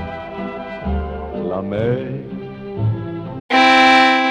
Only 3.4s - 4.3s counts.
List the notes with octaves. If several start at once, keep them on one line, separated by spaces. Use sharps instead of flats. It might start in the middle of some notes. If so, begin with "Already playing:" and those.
C4 E4